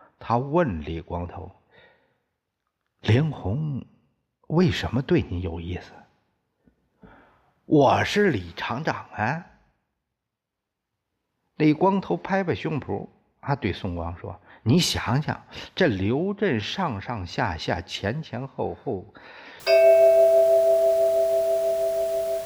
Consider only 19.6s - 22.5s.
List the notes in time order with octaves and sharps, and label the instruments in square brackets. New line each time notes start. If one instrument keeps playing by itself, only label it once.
[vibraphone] G4 C#5 D#5 E5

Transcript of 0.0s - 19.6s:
他问李光头。林红为什么对你有意思？我是李厂长啊！李光头拍拍胸脯，啊，对宋光说：“你想想，这刘镇上上下下、前前后后